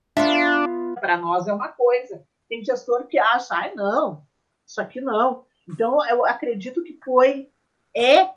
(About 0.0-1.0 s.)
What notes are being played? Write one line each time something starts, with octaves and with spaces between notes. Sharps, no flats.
B3 D4 F4 E5